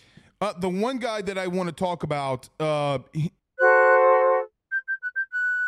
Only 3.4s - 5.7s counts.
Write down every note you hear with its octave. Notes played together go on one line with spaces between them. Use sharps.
F#4 A4 C5 F#6
G6
G6
F#6
G6
F#6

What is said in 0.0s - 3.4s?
Uh, the one guy that I want to talk about uh,